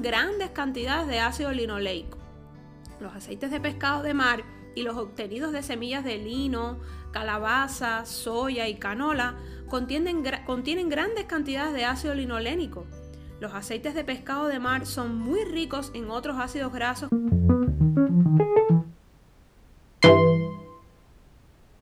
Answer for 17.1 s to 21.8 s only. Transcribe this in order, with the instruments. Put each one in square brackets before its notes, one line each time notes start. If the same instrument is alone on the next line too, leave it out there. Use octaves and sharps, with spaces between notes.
[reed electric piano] A#3
F2
B3
D2
D#3
C#4
F3
D#3
G#4
A4
E3
[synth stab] G2 E3 C6